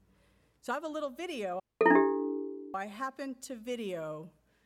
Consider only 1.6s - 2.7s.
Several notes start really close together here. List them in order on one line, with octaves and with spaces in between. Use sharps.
A4 E4 D4 G4